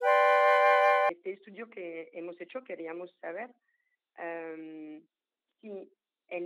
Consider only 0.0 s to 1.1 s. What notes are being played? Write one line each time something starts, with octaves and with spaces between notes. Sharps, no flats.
B4 D5 G5 C6